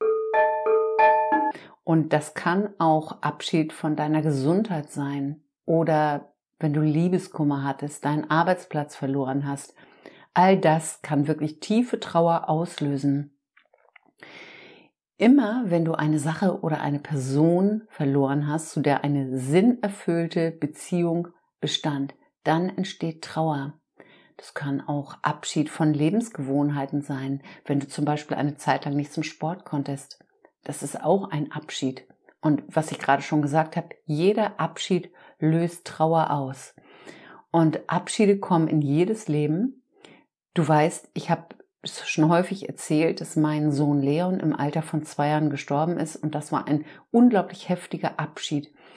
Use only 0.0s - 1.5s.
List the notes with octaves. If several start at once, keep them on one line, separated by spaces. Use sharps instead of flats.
A4
D#5 A5
A4
D#5 A5
D#4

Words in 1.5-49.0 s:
Und das kann auch Abschied von deiner Gesundheit sein oder wenn du Liebeskummer hattest, deinen Arbeitsplatz verloren hast. All das kann wirklich tiefe Trauer auslösen. Immer wenn du eine Sache oder eine Person verloren hast, zu der eine sinnerfüllte Beziehung bestand, dann entsteht Trauer. Das kann auch Abschied von Lebensgewohnheiten sein, wenn du zum Beispiel eine Zeit lang nicht zum Sport konntest. Das ist auch ein Abschied. Und was ich gerade schon gesagt habe, jeder Abschied löst Trauer aus. Und Abschiede kommen in jedes Leben. Du weißt, ich habe schon häufig erzählt, dass mein Sohn Leon im Alter von zwei Jahren gestorben ist und das war ein unglaublich heftiger Abschied.